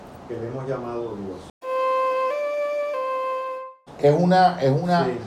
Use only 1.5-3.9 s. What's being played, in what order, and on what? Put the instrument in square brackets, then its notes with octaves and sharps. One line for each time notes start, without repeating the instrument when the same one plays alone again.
[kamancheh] C5
D5
C5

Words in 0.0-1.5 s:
que le hemos llamado Dios.